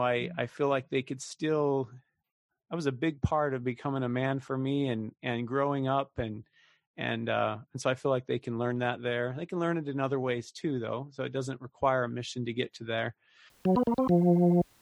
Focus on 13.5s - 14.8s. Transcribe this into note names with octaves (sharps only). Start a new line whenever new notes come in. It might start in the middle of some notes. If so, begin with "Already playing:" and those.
F#3
B3
A#3
C4
F3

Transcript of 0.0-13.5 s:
I I feel like they could still. That was a big part of becoming a man for me and and growing up and and uh and so I feel like they can learn that there. They can learn it in other ways too, though. So it doesn't require a mission to get to there.